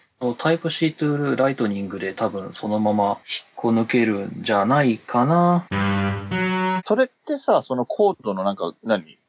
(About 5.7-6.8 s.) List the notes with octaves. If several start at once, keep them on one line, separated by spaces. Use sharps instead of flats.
G2
F#3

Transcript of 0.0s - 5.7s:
あ、タイプ C トゥーライトニングで多分そのまま引っ こ抜けるんじゃないかな。